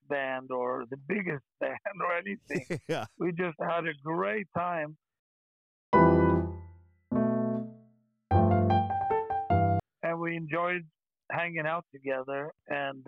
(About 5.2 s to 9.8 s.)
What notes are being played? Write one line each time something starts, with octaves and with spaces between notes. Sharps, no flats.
F2 E3 G3 B4 B5
B2 A3
G2 F3 A3 G5
F5
G5
G5
G5
A4 A5
G5
G2 E3 G3 F5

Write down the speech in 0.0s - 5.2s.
band or the biggest band or anything yeah. we just had a great time